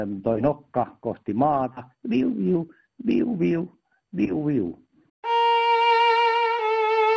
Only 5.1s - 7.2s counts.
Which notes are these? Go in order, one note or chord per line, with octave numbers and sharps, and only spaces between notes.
A#4
A4